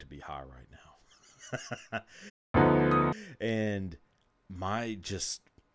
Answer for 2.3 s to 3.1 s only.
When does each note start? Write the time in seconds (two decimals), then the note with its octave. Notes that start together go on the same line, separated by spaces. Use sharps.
2.54 D2 D3 F3 B3 D#4
2.91 D#6